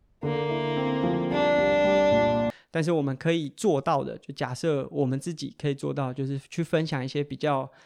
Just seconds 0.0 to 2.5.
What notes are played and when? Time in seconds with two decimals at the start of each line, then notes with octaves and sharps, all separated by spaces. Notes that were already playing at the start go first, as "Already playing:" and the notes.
0.23 D3 A#3
0.50 E4
0.76 C4
1.03 F3
1.30 C2 D4
1.58 C2
1.84 G3
2.11 A#2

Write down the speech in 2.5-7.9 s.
但是我们可以做到的，就假设我们自己可以做到，就是去分享一些比较